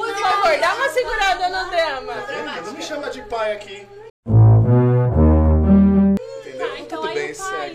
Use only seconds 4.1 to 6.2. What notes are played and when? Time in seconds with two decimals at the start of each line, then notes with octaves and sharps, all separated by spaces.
4.29 A1
4.69 B2
5.14 D#2
5.63 G3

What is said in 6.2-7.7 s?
Entendeu? Tá, então Tudo aí bem, o pai segue.